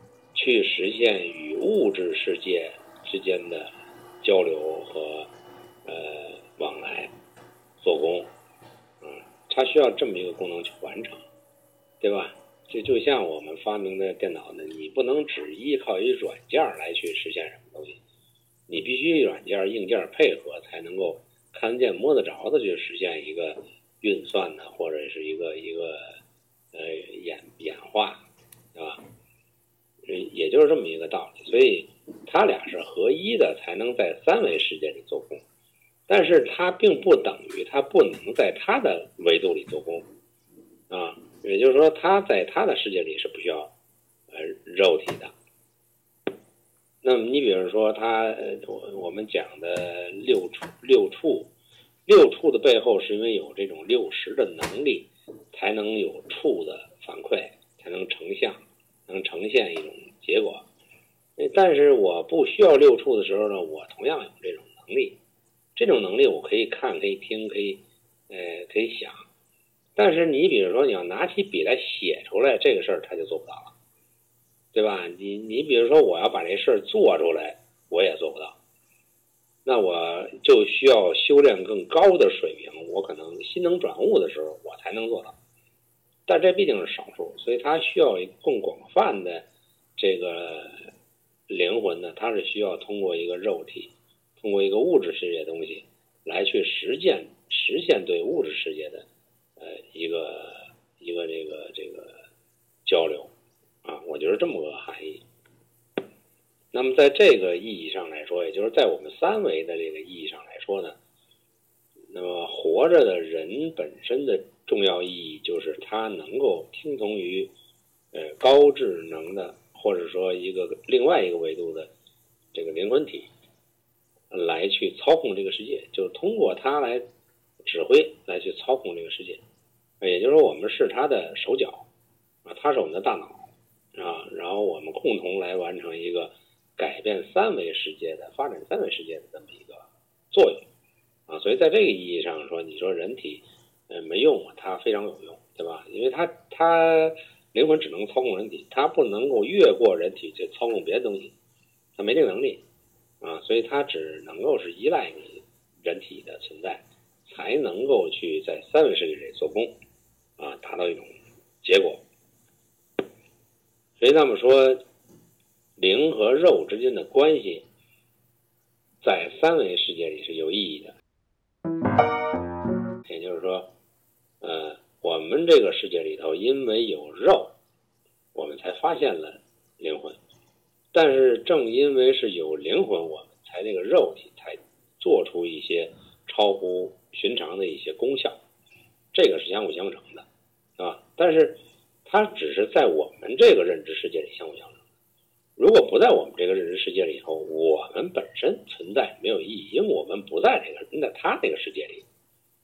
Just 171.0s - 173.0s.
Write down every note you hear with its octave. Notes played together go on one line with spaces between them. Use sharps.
E3
G#1 B2
A#4 D#5 F#5 A#5 D6
F2
A#2 F#3